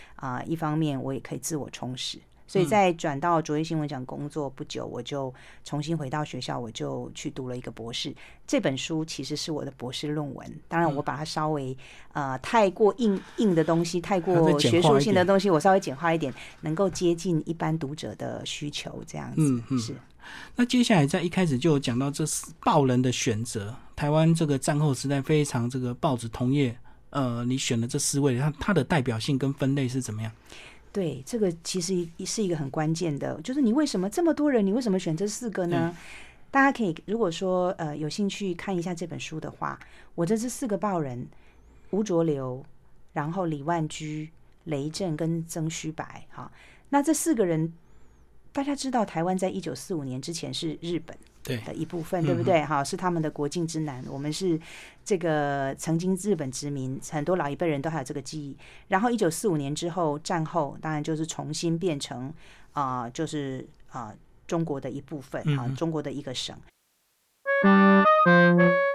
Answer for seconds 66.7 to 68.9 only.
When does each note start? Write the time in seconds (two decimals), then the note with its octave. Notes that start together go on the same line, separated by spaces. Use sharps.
67.47 C#5
67.63 G3 D4
68.05 D#5 D#6
68.26 F3 C5
68.58 C#5